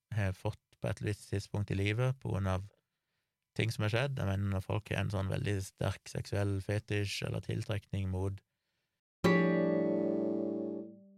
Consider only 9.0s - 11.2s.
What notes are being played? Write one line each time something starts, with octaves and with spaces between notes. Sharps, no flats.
A2 F3 G3 D4 G#4 C#5 B6